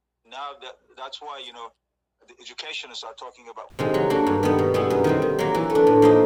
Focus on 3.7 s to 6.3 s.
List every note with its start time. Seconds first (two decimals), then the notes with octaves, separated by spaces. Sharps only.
3.79 C3 D#3 G#3
3.94 F#3
4.10 A#3 D4 F#4
4.27 G2
4.43 D#3 G3 B3
4.59 B2
4.74 G3 B3 E4 G#4
4.90 F#2
5.04 D#3 G3 C4
5.22 D#3
5.39 F#3 A#3
5.54 E3
5.70 A3
5.75 D4
5.87 A2
6.02 F3 A#3 D#4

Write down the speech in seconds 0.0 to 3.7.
Now that that's why you know the educationists are talking about.